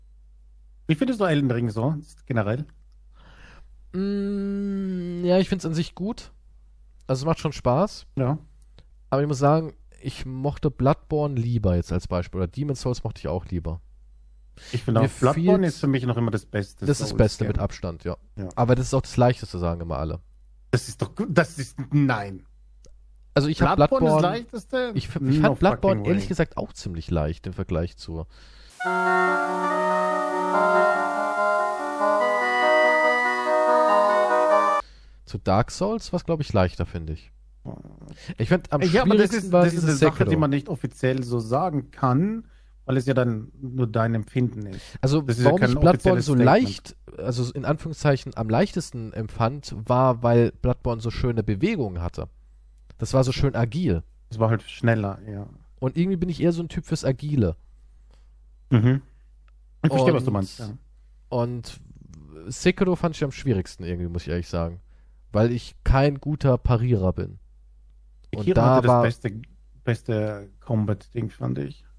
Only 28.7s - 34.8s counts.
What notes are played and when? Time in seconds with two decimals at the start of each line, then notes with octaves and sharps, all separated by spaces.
28.80 F#5
28.85 F#3 F5
29.06 F#4
29.27 D4
29.48 F#3
29.63 D5
29.69 F#3 D#5
29.90 F#4
30.10 D4
30.31 F#3
30.53 G#3 F5
30.74 F#4
30.94 D4
31.16 G#3
31.36 G#3
31.58 F#4
31.78 D4
32.00 G#3
32.20 B3 B5
32.41 F#4
32.62 D#4
32.83 B3
33.04 B3
33.25 F#4
33.46 D#4
33.67 B3
33.88 G#3 A#5
34.09 F#4 F#5
34.30 D#4 B4
34.50 G#3 D5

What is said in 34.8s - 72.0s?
zu Dark Souls, was glaube ich leichter, finde ich. Ich fand am Ja, aber das schwierigsten ist, war das ist eine Sache, Sekiro. die man nicht offiziell so sagen kann, weil es ja dann nur dein Empfinden ist. Also das ist ja warum kein ich Bloodborne so Statement. leicht, also in Anführungszeichen am leichtesten empfand, war, weil Bloodborne so schöne Bewegungen hatte. Das war so schön agil. Es war halt schneller, ja. Und irgendwie bin ich eher so ein Typ fürs Agile. Mhm. Ich verstehe, was du Und- meinst. Ja. Und Sekiro fand ich am schwierigsten irgendwie, muss ich ehrlich sagen. Weil ich kein guter Parierer bin. Und Sekiro da hatte war das beste, beste Combat-Ding, fand ich.